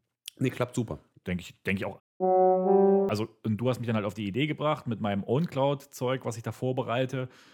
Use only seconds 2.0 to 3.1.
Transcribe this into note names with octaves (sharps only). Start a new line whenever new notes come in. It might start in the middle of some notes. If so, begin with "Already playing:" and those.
F#3
G3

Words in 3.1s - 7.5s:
Also, und du hast mich dann halt auf die Idee gebracht mit meinem OwnCloud-Zeug, was ich da vorbereite,